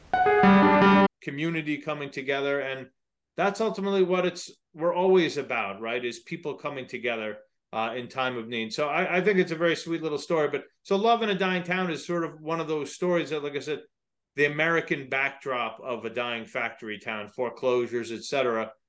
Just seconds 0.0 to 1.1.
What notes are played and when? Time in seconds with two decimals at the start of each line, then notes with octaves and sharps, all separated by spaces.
0.13 F#5
0.26 G#4
0.43 G3
0.62 D4
0.82 G3